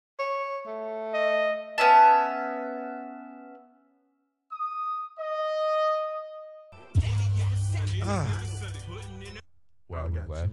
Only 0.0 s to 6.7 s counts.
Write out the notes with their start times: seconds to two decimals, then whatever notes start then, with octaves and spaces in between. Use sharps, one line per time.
0.19 C#5
0.66 A3
1.14 D#5
1.78 B3 C#4 E5 A5
4.52 D#6
5.20 D#5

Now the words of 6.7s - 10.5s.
ah. Why are you got laughing?